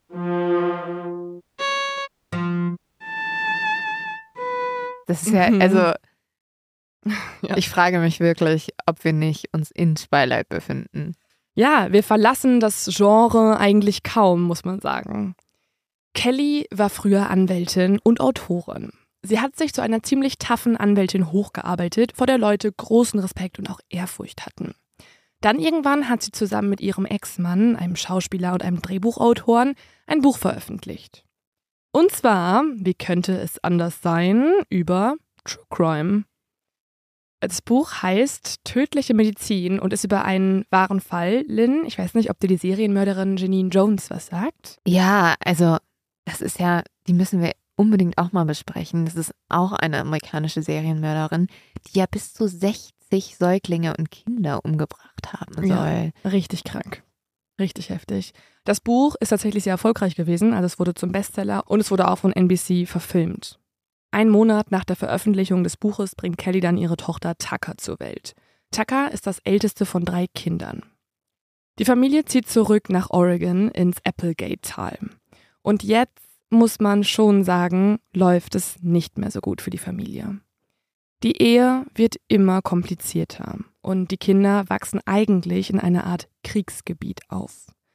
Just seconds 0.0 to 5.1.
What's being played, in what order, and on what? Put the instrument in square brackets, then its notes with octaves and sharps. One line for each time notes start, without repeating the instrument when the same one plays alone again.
[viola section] F3
[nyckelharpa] C#5
[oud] F3
[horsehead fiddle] A5
B4